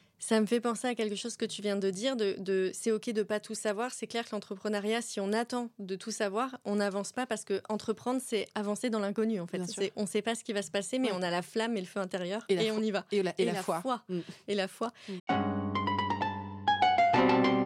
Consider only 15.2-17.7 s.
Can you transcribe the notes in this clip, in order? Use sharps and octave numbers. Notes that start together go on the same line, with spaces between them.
G2 E3 G#3 C#4 F#5
C6
B5
B5
A#5
A5
G#5
F#5
F5
B2 G3 C4 A5
A5
C6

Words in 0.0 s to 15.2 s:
Ça me fait penser à quelque chose que tu viens de dire, de, de c'est ok de pas tout savoir. C'est clair que l'entrepreneuriat, si on attend de tout savoir, on n'avance pas parce que entreprendre, c'est avancer dans l'inconnu. En fait, on ne sait pas ce qui va se passer, mais on a la flamme et le feu intérieur et, on y va. Et la, et la, foi. Mm. Et la foi. Mm.